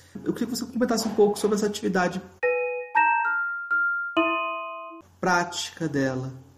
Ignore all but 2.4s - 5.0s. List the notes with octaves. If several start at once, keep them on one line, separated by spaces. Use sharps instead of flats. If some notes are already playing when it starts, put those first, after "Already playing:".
B4 G#5 A#6 D#7
A5 A#5 G6 A#6 E7
F6
F6
E4 E5 C6 D#6 D#7 F#7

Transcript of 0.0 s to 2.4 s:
Eu queria que você comentasse um pouco sobre essa atividade